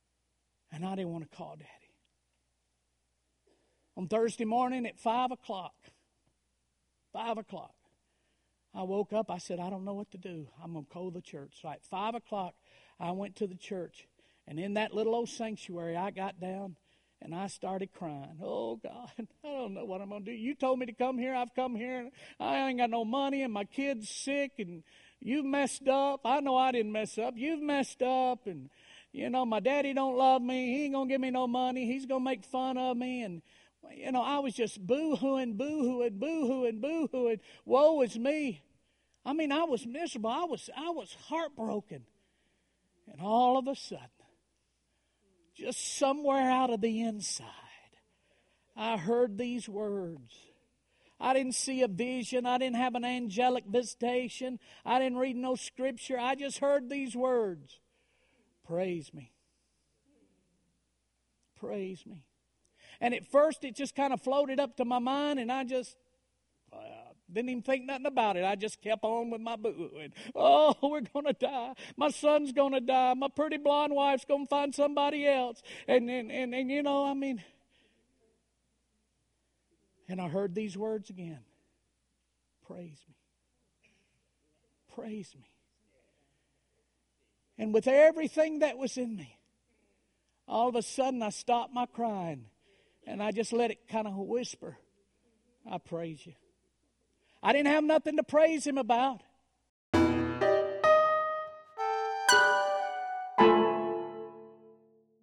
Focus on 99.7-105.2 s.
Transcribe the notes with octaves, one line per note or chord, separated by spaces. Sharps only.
F2 B2 E4
G4 D5 D#5
D#5
A4 G5
G#4 D5 B5 F#6
F#5
A3 F4 A4 G#5 A5 B5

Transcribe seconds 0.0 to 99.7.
And I didn't want to call daddy. On Thursday morning at 5 o'clock, 5 o'clock, I woke up. I said, I don't know what to do. I'm going to call the church. So at 5 o'clock, I went to the church. And in that little old sanctuary, I got down and I started crying. Oh, God, I don't know what I'm going to do. You told me to come here. I've come here. And I ain't got no money, and my kid's sick, and You've messed up. I know I didn't mess up. You've messed up. And, you know, my daddy don't love me. He ain't going to give me no money. He's going to make fun of me. And, you know, I was just boo-hooing, boo-hooing, boo-hooing, boo-hooing. Woe is me. I mean, I was miserable. I was, I was heartbroken. And all of a sudden, just somewhere out of the inside, I heard these words. I didn't see a vision. I didn't have an angelic visitation. I didn't read no scripture. I just heard these words Praise me. Praise me. And at first it just kind of floated up to my mind, and I just uh, didn't even think nothing about it. I just kept on with my boo. Oh, we're going to die. My son's going to die. My pretty blonde wife's going to find somebody else. And, and, and, and, you know, I mean, and I heard these words again Praise me. Praise me. And with everything that was in me, all of a sudden I stopped my crying and I just let it kind of whisper, I praise you. I didn't have nothing to praise him about.